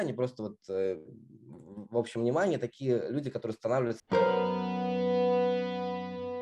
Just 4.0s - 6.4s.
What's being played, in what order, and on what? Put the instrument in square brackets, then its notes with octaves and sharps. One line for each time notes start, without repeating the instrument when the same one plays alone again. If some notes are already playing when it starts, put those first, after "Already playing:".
[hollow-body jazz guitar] F#2 A#4 C5 [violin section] B3